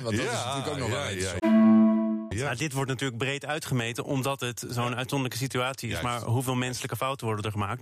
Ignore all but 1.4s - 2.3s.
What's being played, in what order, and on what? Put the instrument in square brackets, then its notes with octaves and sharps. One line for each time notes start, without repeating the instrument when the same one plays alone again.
[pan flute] A3 [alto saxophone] E4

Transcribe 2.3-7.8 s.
ja, ja. Nou, dit wordt natuurlijk breed uitgemeten, omdat het zo'n uitzonderlijke situatie is. Juist. Maar hoeveel menselijke fouten worden er gemaakt?